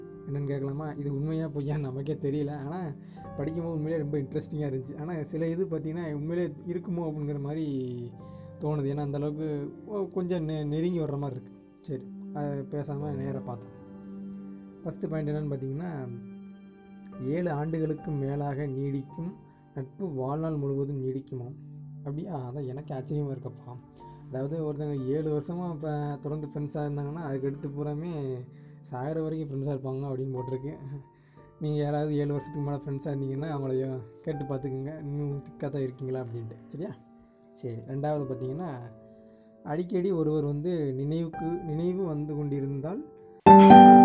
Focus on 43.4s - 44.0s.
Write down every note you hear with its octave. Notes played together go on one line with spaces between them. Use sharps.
G3 A5
B3 G5